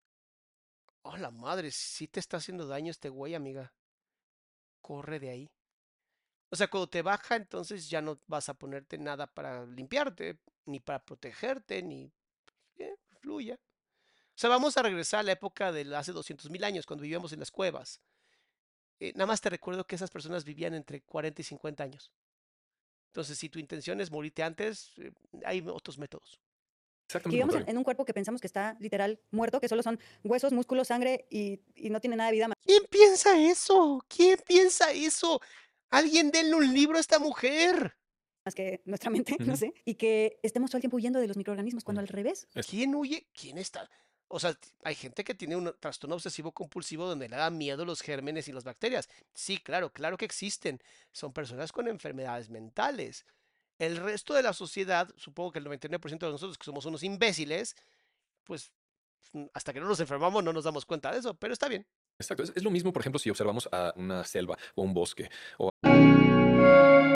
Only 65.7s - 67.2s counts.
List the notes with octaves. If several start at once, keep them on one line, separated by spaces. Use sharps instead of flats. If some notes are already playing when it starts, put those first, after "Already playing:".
B1 D#3 C#4
C#5 F5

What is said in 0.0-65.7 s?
Oh, la madre, sí te está haciendo daño este güey, amiga. Corre de ahí. O sea, cuando te baja, entonces ya no vas a ponerte nada para limpiarte, ni para protegerte, ni... eh, fluya. O sea, vamos a regresar a la época de hace 200 mil años, cuando vivíamos en las cuevas. Eh, nada más te recuerdo que esas personas vivían entre 40 y 50 años. Entonces, si tu intención es morirte antes, eh, hay otros métodos. Que Exactamente. vivamos en, un cuerpo que pensamos que está literal muerto, que solo son huesos, músculos, sangre y, y no tiene nada de vida más ¿Quién piensa eso? ¿Quién piensa eso? Alguien denle un libro a esta mujer. que nuestra mente, no Ujú. sé, y que estemos todo el tiempo huyendo de los microorganismos, cuando Mm. al revés. ¿Quién huye? ¿Quién está? O sea, hay gente que tiene un trastorno obsesivo compulsivo donde le da miedo los gérmenes y las bacterias. Sí, claro, claro que existen. Son personas con enfermedades mentales. El resto de la sociedad, supongo que el 99% de nosotros que somos unos imbéciles, pues mm, hasta que no nos enfermamos no nos damos cuenta de eso, pero está bien. Exacto. Es, es lo mismo, por ejemplo, si observamos a una selva o un bosque o